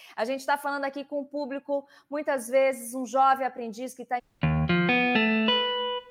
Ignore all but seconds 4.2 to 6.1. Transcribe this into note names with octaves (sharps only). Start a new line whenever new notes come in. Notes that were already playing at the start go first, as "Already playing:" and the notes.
D#2
F3
B3
A3
B4